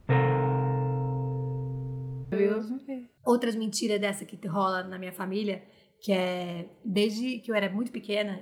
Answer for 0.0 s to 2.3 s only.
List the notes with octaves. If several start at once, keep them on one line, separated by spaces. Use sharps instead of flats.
C3 A4 A#4